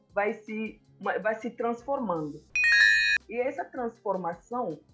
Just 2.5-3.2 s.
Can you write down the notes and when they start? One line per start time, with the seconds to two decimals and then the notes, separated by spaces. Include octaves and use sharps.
2.55 D#7
2.64 A#6
2.72 G#6
2.80 A6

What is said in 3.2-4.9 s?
E essa transformação,